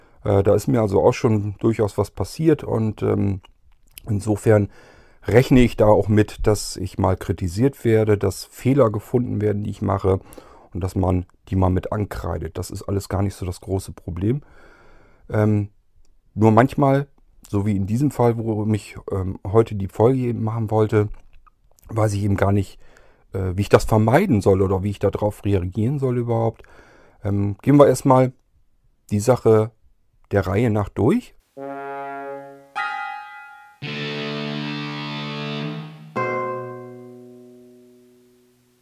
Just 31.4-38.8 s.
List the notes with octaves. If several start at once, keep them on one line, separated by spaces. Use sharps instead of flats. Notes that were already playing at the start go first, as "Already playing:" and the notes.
C#3
G5 G#5 D#6 F6 A#6 B6
D3 A3
B2 C5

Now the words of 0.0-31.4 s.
Äh, da ist mir also auch schon durchaus was passiert und ähm, insofern rechne ich da auch mit, dass ich mal kritisiert werde, dass Fehler gefunden werden, die ich mache und dass man die mal mit ankreidet. Das ist alles gar nicht so das große Problem. Ähm, nur manchmal, so wie in diesem Fall, wo mich ähm, heute die Folge eben machen wollte, weiß ich eben gar nicht, äh, wie ich das vermeiden soll oder wie ich darauf reagieren soll überhaupt. Ähm, gehen wir erstmal die Sache der Reihe nach durch.